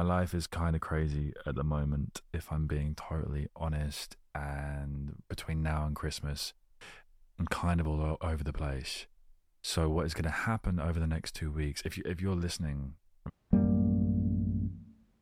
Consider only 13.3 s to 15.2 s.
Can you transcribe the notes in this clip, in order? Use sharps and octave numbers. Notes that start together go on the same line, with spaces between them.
A1 F#2 G3 A#3